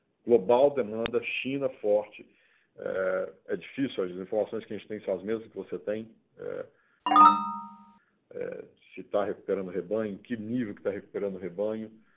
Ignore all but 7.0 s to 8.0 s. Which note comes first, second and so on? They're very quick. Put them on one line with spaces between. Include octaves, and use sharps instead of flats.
B5 G5 D#6 A#5 E6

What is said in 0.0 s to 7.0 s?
global demanda, China forte. É, é, difícil, as informações que a gente tem são as mesmas que você tem. É,